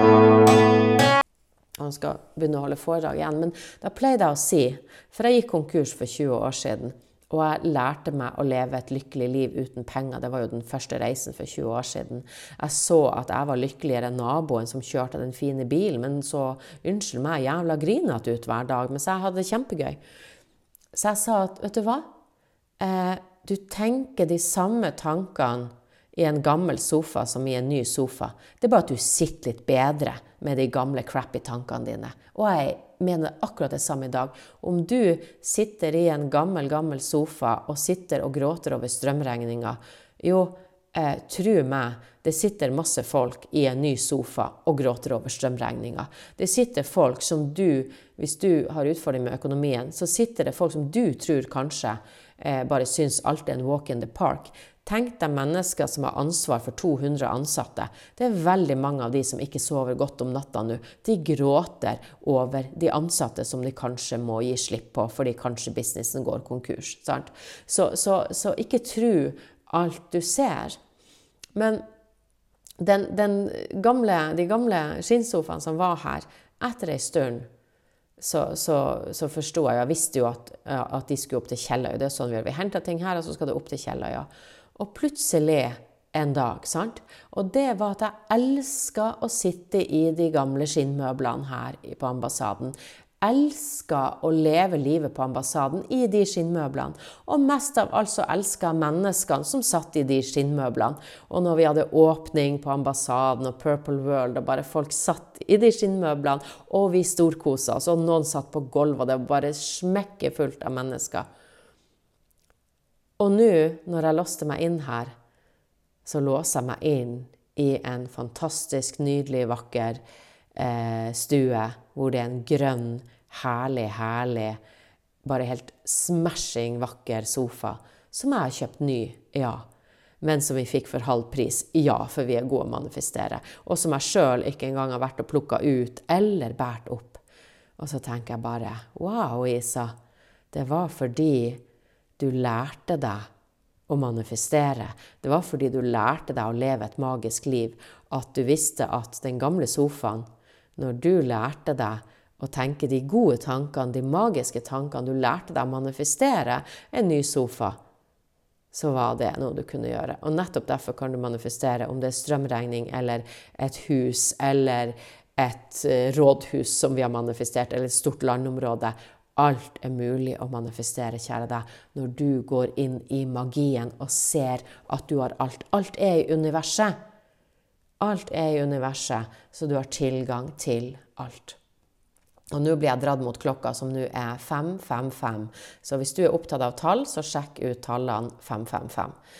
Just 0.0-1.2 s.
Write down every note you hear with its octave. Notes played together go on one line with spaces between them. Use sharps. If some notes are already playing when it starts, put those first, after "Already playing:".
Already playing: A2 B3
B3
C#4